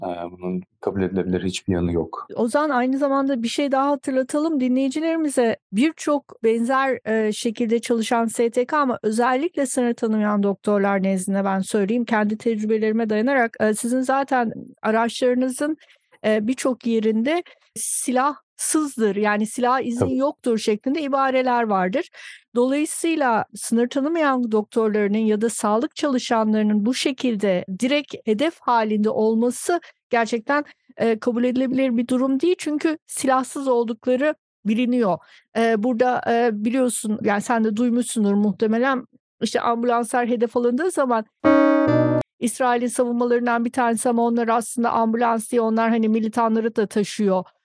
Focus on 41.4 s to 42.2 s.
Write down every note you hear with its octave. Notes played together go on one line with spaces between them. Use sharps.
C#4 D#4
B2 D4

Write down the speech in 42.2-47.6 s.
İsrail'in savunmalarından bir tanesi ama onlar aslında ambulans diye onlar hani militanları da taşıyor